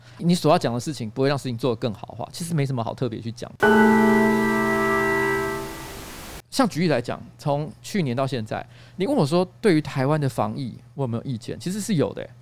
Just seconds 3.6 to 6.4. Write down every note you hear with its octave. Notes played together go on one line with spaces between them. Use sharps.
C3 A3 E4 G4 G#4 F#6